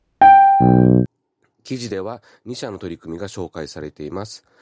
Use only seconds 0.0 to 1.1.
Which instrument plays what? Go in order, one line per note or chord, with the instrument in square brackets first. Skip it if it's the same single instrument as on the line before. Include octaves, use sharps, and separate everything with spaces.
[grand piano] G5
[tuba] B1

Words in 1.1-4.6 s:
記事では2社の取り組みが紹介されています。